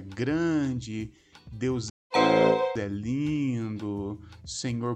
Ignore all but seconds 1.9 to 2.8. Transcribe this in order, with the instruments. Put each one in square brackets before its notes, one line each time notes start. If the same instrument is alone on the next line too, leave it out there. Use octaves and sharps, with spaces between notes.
[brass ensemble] A1 [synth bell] B4 F#5 A#5 [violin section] C5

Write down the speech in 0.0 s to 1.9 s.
grande, Deus